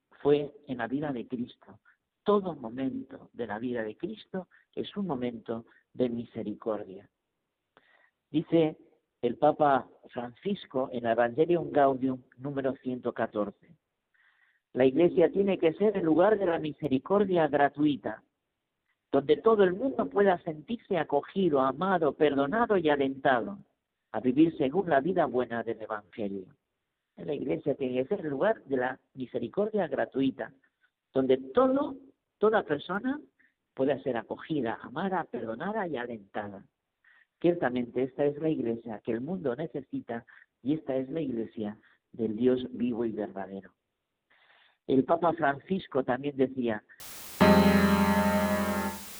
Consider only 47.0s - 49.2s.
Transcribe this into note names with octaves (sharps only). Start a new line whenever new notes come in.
F2 G3 G#3 D#5